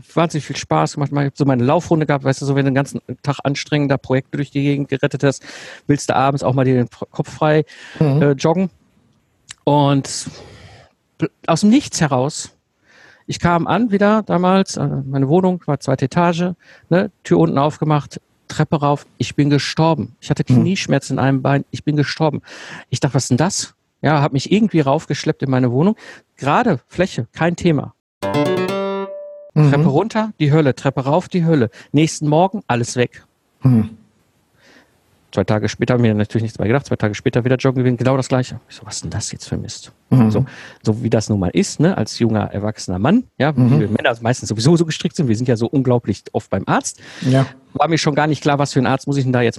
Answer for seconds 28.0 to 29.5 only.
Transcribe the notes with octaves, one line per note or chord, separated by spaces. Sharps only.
G2
D3
F#3
F#3
G3